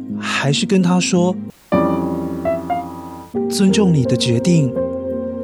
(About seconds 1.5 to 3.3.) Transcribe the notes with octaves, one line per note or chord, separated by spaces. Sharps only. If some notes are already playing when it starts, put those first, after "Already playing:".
F2 E3 G3 C#4 D5
E5
F5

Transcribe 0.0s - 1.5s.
还是跟他说